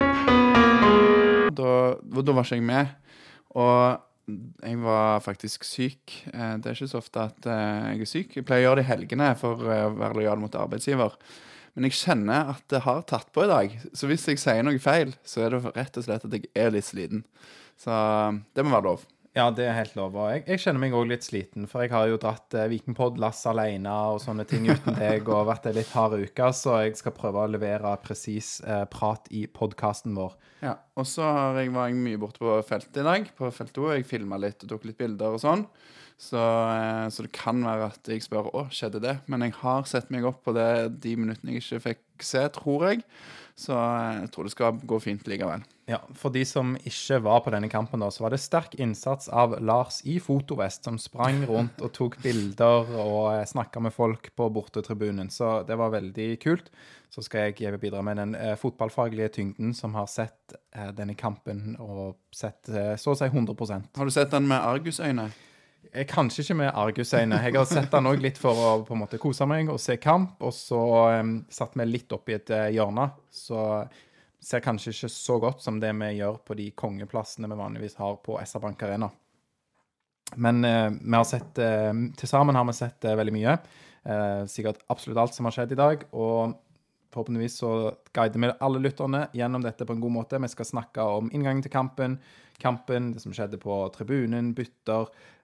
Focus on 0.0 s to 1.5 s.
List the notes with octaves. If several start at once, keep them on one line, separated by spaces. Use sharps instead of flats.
C#4
B3
A#3
G#3